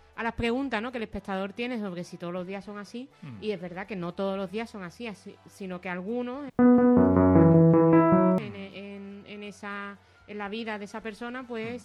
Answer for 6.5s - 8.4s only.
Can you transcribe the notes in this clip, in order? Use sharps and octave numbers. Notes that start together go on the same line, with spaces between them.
B3
B3
F#2
F#2
E3
E3
E3
E4
F#3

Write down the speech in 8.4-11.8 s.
en, en, esa en la vida de esa persona, pues mm.